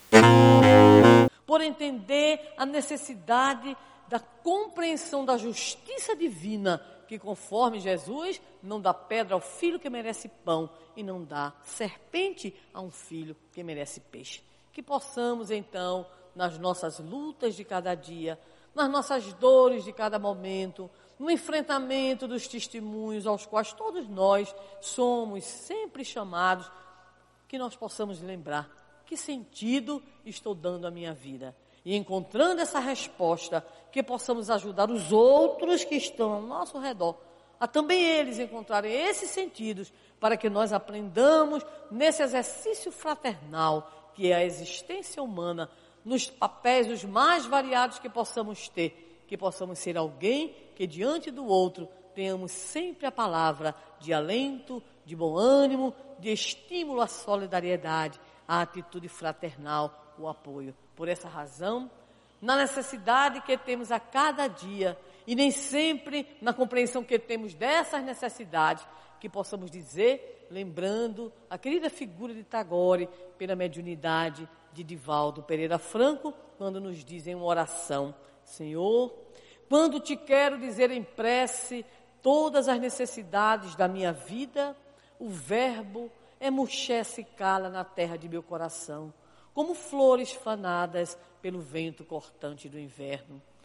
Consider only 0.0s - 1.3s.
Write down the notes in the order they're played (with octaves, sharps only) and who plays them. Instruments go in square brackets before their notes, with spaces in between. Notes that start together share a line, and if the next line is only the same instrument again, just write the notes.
[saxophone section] A2
[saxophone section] A#2 [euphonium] C4
[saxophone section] G#2
A#2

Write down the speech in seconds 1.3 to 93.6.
por entender a necessidade da compreensão da justiça divina, que conforme Jesus não dá pedra ao filho que merece pão e não dá serpente a um filho que merece peixe. Que possamos então, nas nossas lutas de cada dia, nas nossas dores de cada momento, no enfrentamento dos testemunhos aos quais todos nós somos sempre chamados, que nós possamos lembrar que sentido estou dando à minha vida. E encontrando essa resposta, que possamos ajudar os outros que estão ao nosso redor a também eles encontrarem esses sentidos para que nós aprendamos nesse exercício fraternal que é a existência humana, nos papéis os mais variados que possamos ter que possamos ser alguém que diante do outro tenhamos sempre a palavra de alento, de bom ânimo, de estímulo à solidariedade, à atitude fraternal, o apoio. Por essa razão, na necessidade que temos a cada dia e nem sempre na compreensão que temos dessas necessidades, que possamos dizer, lembrando a querida figura de Tagore pela mediunidade de Divaldo Pereira Franco, quando nos dizem uma oração Senhor, quando te quero dizer em prece todas as necessidades da minha vida, o verbo é murché se cala na terra de meu coração, como flores fanadas pelo vento cortante do inverno.